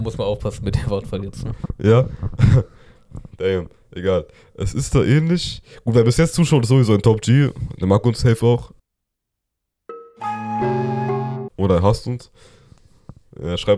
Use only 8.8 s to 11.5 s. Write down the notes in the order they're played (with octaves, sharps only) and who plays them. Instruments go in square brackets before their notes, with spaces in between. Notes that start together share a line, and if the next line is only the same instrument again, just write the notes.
[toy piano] A#4
[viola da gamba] A2 [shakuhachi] G#5 [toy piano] A5 D#6
[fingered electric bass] C3 [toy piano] F#4 D5 A#5
[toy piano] G4 F#5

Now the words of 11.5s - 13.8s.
Oder er hasst uns. Ja, schreib